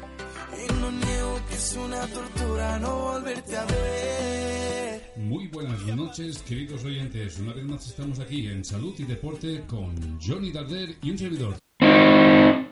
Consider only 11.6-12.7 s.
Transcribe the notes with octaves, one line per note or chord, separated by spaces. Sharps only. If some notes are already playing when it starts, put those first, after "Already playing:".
C4 D#4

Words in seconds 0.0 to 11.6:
Y no niego que es una tortura no volverte a ver. Muy buenas noches, queridos oyentes. Una vez más estamos aquí en Salud y Deporte con Johnny Darder y un servidor,